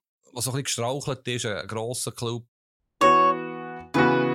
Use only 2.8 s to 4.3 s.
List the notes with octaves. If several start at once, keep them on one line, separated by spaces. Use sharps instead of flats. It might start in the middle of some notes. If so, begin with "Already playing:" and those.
E3 B3 F#4 C#5
C#3 E3 B3 F#4 B4